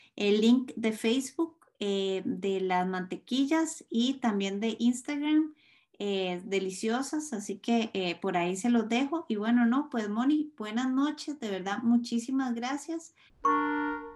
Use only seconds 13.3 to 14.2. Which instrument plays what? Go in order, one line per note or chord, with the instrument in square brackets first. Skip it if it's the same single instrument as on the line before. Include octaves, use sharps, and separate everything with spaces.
[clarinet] D4 [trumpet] A#4 [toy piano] C#6